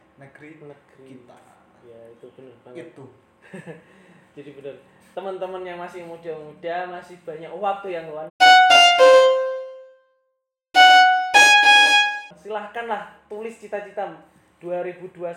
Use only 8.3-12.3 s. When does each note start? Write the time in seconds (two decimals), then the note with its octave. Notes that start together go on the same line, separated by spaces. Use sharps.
8.41 F#5
8.71 F5
9.00 C5
10.76 F#5
11.35 G#5
11.64 G#5